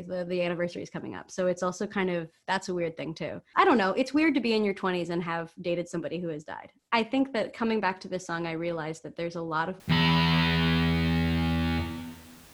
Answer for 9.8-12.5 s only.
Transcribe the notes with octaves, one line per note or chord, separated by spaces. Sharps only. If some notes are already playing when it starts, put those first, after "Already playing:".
E2 B5